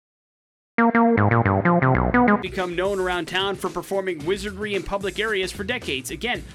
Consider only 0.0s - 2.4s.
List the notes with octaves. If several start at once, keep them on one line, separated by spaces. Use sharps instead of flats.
A#3
A#3
G#2
A#2
G2
F3
C3
B1
B3
G#3